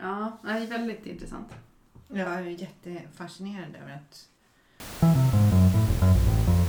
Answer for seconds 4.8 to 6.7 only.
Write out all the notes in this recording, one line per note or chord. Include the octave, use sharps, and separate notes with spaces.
E3
C3
G#2
F#2
A2
E1
F#2
A#1
A1
F2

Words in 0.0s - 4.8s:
Ja, det är väldigt intressant. Jag är jättefascinerad över att,